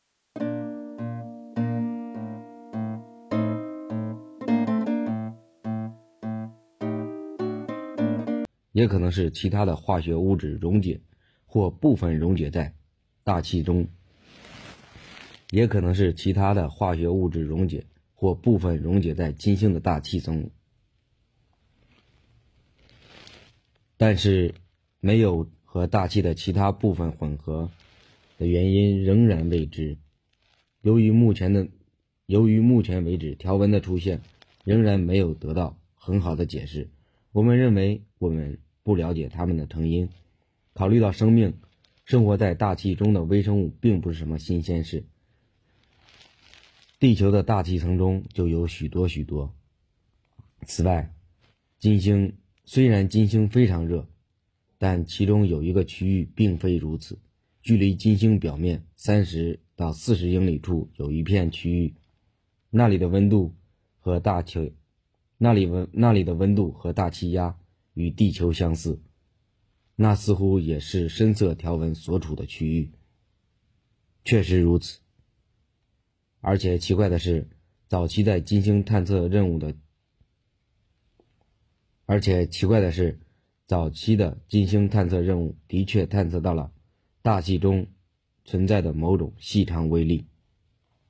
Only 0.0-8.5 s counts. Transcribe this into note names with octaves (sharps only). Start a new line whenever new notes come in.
D#4
A#2 A#3 D4
A#2
A#2 A#3 D4
A2
A2
A2 C4 D#4
A2
C4
A2 A#3 D4
A3 C4
C4
A#3 D4
A2
A2
A2
A2 D#4 G4
A2 D4 F#4
C4 D#4
A2 A#3 D4
D#4
A#3 D4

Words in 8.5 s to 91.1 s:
也可能是其他的化学物质溶解或部分溶解在大气中，也可能是其他的化学物质溶解或部分溶解在金星的大气层，但是没有和大气的其他部分混合的原因仍然未知。由于目前的，由于目前为止条纹的出现仍然没有得到很好的解释，我们认为我们不了解它们的成因。考虑到生命生活在大气中的微生物并不是什么新鲜事，地球的大气层中就有许多许多。此外，金星虽然金星非常热，但其中有一个区域并非如此，距离金星表面三十。到四十英里处有一片区域，那里的温度和大气，那里温那里的温度和大气压与地球相似，那似乎也是深色条纹所处的区域。确实如此，而且奇怪的是，早期在金星探测任务的，而且奇怪的是，早期的金星探测任务的确探测到了大气中。存在的某种细长微粒，